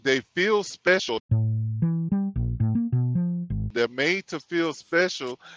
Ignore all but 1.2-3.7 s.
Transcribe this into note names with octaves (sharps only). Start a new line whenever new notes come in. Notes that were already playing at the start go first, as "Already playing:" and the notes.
A2
E3
G3
A#1
A2
A#3
B2
F3
G#1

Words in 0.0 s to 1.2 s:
they feel special.